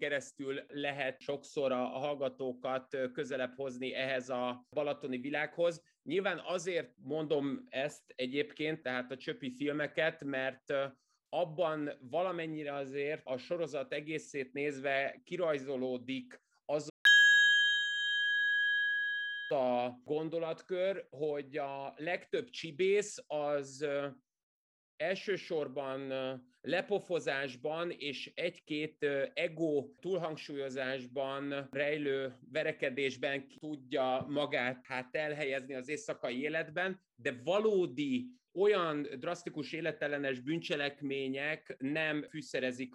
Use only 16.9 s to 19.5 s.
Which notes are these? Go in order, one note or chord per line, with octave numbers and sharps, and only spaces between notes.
G#6 G7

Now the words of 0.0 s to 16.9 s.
keresztül lehet sokszor a hallgatókat közelebb hozni ehhez a balatoni világhoz. Nyilván azért mondom ezt egyébként, tehát a csöpi filmeket, mert abban valamennyire azért a sorozat egészét nézve kirajzolódik az